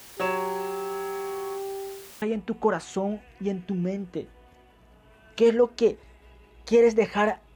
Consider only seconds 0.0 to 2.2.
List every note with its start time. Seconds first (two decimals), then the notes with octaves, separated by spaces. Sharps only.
0.20 F#3 G4 C#5 E7